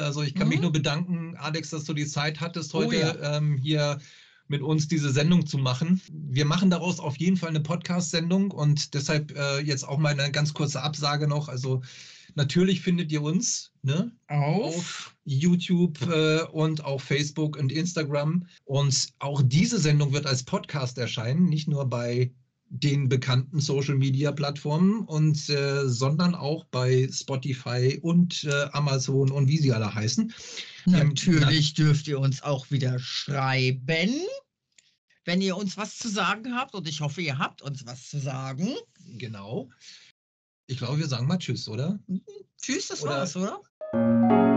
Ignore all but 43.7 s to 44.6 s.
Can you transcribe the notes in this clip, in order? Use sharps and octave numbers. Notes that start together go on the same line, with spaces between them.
D#5
A#2 C#5
F#5
F#3 C#4 G#4 E5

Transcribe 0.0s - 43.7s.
Also ich kann Mhm. mich nur bedanken, Alex, dass du die Zeit hattest, Oh heute ja. ähm, hier mit uns diese Sendung zu machen. Wir machen daraus auf jeden Fall eine Podcast-Sendung und deshalb äh, jetzt auch mal eine ganz kurze Absage noch. Also natürlich findet ihr uns, ne? Auf. auf YouTube äh, und auf Facebook und Instagram. Und auch diese Sendung wird als Podcast erscheinen, nicht nur bei den bekannten Social Media Plattformen und äh, sondern auch bei Spotify und äh, Amazon und wie sie alle heißen. Natürlich dürft ihr uns auch wieder schreiben, wenn ihr uns was zu sagen habt. Und ich hoffe, ihr habt uns was zu sagen. Genau. Ich glaube, wir sagen mal Tschüss, oder? Tschüss, das Oder- war's, oder?